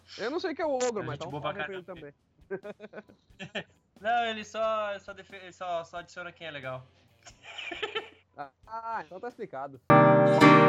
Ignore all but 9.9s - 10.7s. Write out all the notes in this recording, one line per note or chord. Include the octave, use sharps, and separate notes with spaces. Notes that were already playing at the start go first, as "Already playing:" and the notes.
Already playing: C3 D#3 G3 A#3 D4
C3 D#3 G3 A#3 D4